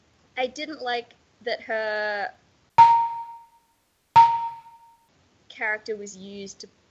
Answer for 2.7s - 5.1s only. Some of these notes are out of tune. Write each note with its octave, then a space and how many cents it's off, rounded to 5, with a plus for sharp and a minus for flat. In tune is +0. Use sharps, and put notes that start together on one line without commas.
A#5 -5
A#5 -10